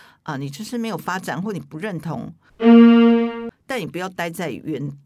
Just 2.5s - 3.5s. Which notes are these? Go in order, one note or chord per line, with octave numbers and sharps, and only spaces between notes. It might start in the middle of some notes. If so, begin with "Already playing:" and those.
A#3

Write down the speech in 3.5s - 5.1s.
但你不要待在原